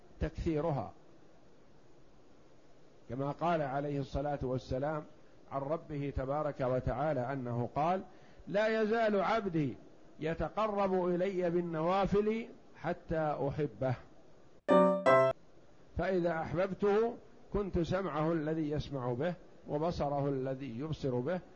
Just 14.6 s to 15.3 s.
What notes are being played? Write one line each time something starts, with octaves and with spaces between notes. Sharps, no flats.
F#3 C4 D5
C3 C5 E5